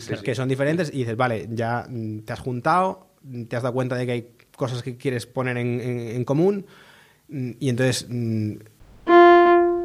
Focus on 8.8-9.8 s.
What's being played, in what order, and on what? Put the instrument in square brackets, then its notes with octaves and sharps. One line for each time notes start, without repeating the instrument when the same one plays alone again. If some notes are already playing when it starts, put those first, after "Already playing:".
[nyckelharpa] F4